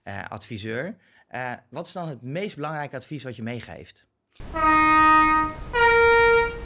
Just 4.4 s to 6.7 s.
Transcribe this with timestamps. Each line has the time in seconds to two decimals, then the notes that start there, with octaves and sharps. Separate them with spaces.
4.56 D#4
5.75 A#4